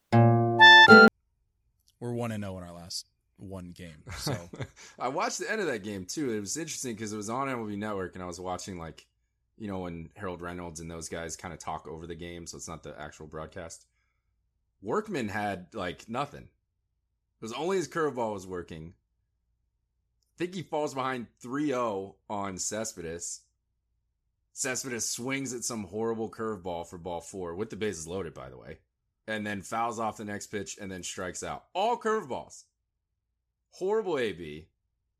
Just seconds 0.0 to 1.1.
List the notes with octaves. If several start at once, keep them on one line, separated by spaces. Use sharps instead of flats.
A#2
A5
G3 A3 B3 F6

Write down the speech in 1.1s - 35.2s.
we're one and zero in our last one game. So I watched the end of that game too. It was interesting because it was on MLB Network, and I was watching like, you know, when Harold Reynolds and those guys kind of talk over the game, so it's not the actual broadcast. Workman had like nothing. It was only his curveball was working. Think he falls behind 3-0 on Cespedes. Cespedes swings at some horrible curveball for ball four with the bases loaded, by the way, and then fouls off the next pitch and then strikes out. All curveballs. Horrible AB.